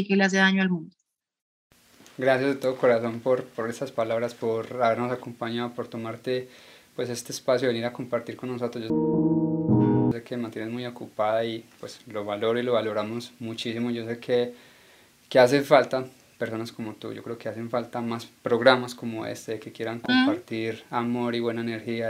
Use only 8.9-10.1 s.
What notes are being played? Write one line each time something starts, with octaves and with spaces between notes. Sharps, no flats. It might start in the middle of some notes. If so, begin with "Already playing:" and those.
Already playing: E3 A#3 D#4
E3 A#3 D#4
B2 G#3 B3 D#4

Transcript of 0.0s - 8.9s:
que le hace daño al mundo. Gracias de todo corazón por, por esas palabras, por habernos acompañado, por tomarte pues este espacio, venir a compartir con nosotros. Yo